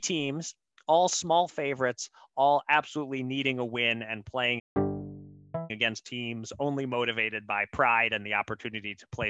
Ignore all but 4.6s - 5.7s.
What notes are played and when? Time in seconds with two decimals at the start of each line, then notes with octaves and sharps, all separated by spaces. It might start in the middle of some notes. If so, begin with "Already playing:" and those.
4.76 G1 G2 D3 G4
5.54 E3 E4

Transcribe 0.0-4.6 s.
teams all small favorites, all absolutely needing a win and playing